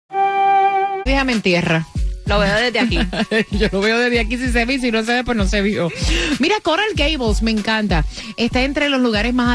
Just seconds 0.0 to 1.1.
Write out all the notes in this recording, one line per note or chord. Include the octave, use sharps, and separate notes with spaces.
G4 G5